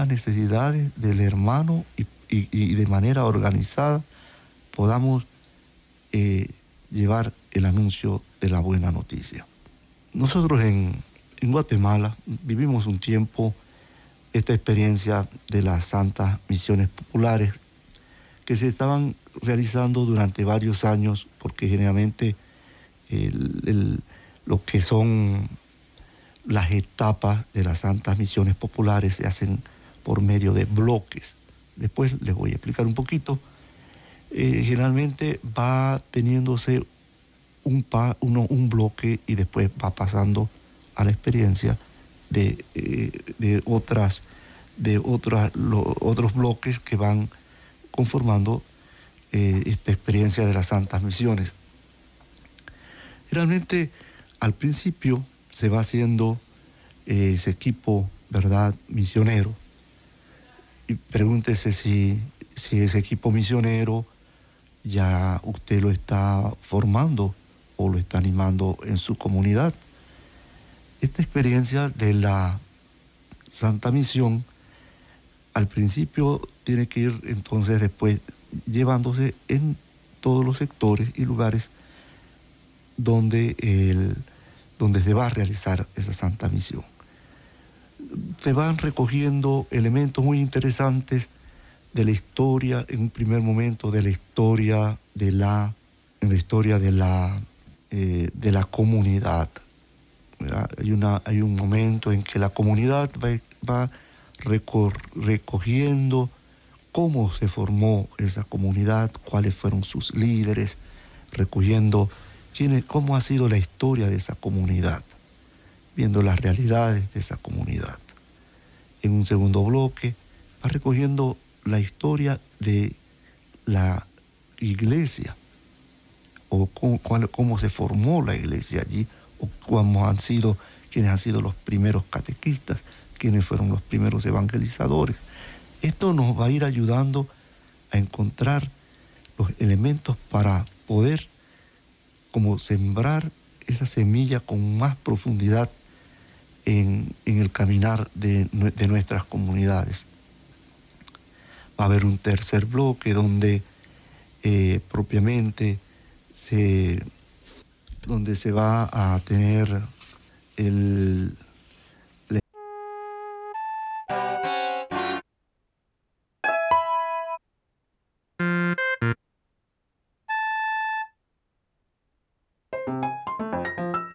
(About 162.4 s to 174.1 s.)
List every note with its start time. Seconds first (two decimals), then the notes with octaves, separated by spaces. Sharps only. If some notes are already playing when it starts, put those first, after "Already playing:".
162.56 G#4
163.54 A5
164.10 B2 G3 F#5
164.43 C4 C#4
164.91 F#2 A3 F4 F#4
166.44 E5 G#5
166.71 B5
168.40 F3
168.78 C5
169.02 A#2
170.29 A5
172.73 C5
172.87 C3
173.03 G#5
173.27 C6
173.39 A3
173.53 F2
173.65 A#6
173.78 F3
173.94 E6